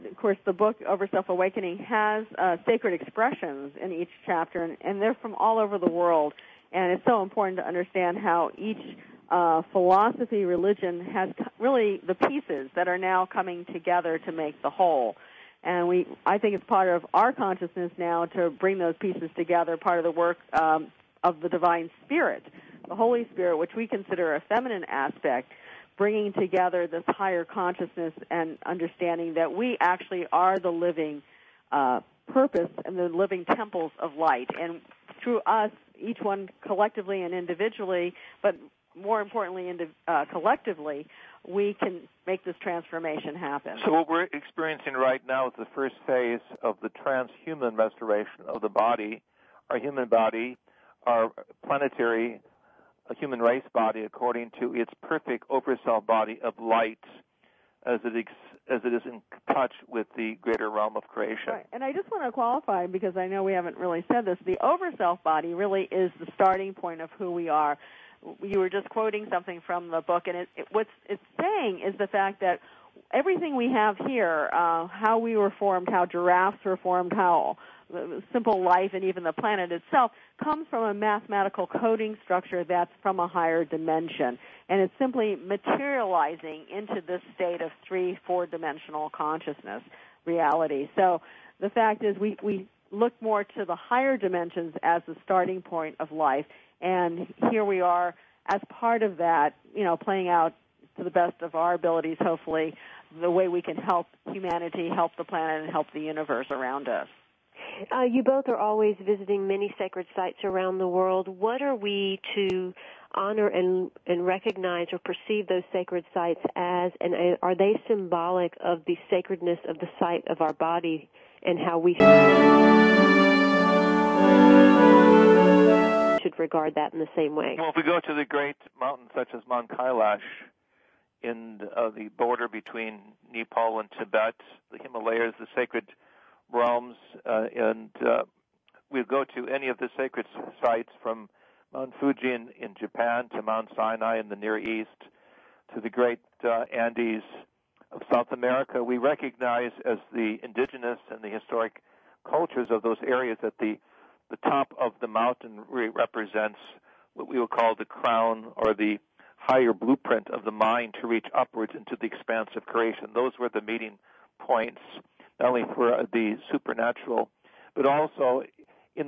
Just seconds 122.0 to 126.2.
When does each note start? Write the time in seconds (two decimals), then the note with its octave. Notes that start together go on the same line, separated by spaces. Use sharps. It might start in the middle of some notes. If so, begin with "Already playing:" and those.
Already playing: D3 G3 C#4 E5
122.32 F#3 A3 D4 D5
122.93 G3 C#4
123.54 F#3 A3 D4
124.16 G3 B3 D4 C#5
124.77 F#3 A3 D4 B4
125.08 A4
125.38 F#3 A3 D4 C#5
125.69 E5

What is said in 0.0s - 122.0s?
of course, the book Overself Awakening has uh, sacred expressions in each chapter, and, and they're from all over the world. And it's so important to understand how each uh, philosophy, religion has really the pieces that are now coming together to make the whole. And we, I think it's part of our consciousness now to bring those pieces together, part of the work um, of the divine spirit, the Holy Spirit, which we consider a feminine aspect, bringing together this higher consciousness and understanding that we actually are the living uh, purpose and the living temples of light. And through us, each one collectively and individually, but more importantly, uh, collectively, we can make this transformation happen. So what we're experiencing right now is the first phase of the transhuman restoration of the body, our human body, our planetary uh, human race body according to its perfect overself body of light as it ex- as it is in touch with the greater realm of creation. Right. And I just want to qualify because I know we haven't really said this. The overself body really is the starting point of who we are you were just quoting something from the book, and it, it, what's it's saying is the fact that everything we have here, uh, how we were formed, how giraffes were formed, how simple life and even the planet itself comes from a mathematical coding structure that's from a higher dimension. And it's simply materializing into this state of three, four dimensional consciousness reality. So the fact is we, we look more to the higher dimensions as the starting point of life and here we are as part of that, you know, playing out to the best of our abilities, hopefully, the way we can help humanity, help the planet, and help the universe around us. Uh, you both are always visiting many sacred sites around the world. What are we to honor and, and recognize or perceive those sacred sites as, and are they symbolic of the sacredness of the site of our body and how we